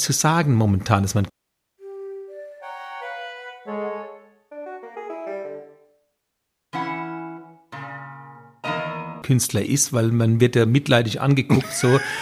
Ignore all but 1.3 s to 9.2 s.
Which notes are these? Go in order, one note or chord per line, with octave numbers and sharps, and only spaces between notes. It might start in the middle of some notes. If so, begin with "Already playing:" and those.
G4
D5
C#5 F#5 G5 A#5
B4 F5 B5
F#5
G#3 A4 C#5
D4
F#4
A#3
G#4
E4
G3
D3
E3 C#4 E4 F#5
A#2 C#3
E2 D#3 F3 A#3 D#5 A#5